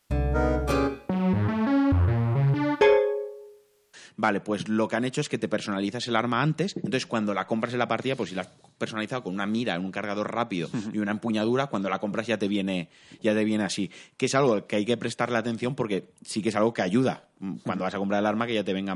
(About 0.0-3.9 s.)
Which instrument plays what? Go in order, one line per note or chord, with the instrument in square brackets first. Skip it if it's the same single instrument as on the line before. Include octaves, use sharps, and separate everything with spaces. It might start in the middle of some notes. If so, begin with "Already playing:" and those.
[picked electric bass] C2 [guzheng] D3
[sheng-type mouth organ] B3 D#4 A#4
[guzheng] A#2 C#4 G4 [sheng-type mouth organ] G#4 D6
[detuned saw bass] F#3
G#2
A3
C#4
F2
A#2
C#3
D4
[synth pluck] G#4 C5 C#5 A5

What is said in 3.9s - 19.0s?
Vale, pues lo que han hecho es que te personalizas el arma antes, entonces cuando la compras en la partida, pues si la has personalizado con una mira, un cargador rápido y una empuñadura, cuando la compras ya te viene ya te viene así, que es algo que hay que prestarle atención porque sí que es algo que ayuda mm, cuando vas a comprar el arma que ya te venga